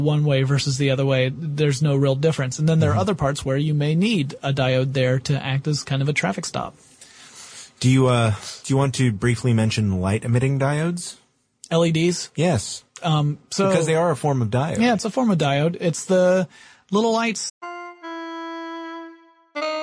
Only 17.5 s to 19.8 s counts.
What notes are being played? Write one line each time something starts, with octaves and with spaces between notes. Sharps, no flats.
F4
E4
D4
D#4